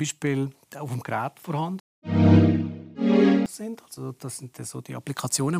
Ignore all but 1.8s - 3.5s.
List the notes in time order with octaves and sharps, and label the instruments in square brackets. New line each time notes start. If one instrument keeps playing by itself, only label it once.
[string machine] G2 E3 A#3 D#4
G3 A#3 C#4 G#4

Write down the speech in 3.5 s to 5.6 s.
sind. Also das sind so die Applikationen,